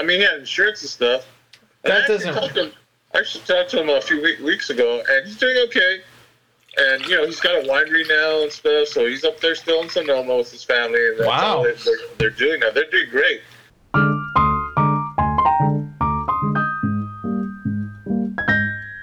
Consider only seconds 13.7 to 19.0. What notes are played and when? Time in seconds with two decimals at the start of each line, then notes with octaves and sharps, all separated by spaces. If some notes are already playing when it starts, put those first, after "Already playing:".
13.94 D3 G#3 D6 F6
14.36 D2 C6 D#6
14.77 D3 G#3 A#5 D6
15.18 D2 G#5 C6
15.38 C6
15.45 G5 A#5
15.60 D3 G#3
16.00 D2 A#5 D6
16.28 C6 D#6
16.42 D3 G#3
16.55 D#6 G6
16.83 G#2
17.24 G3 A#3
17.65 G#2
18.06 G3 A#3
18.38 G#6
18.48 G#2 G6 A#6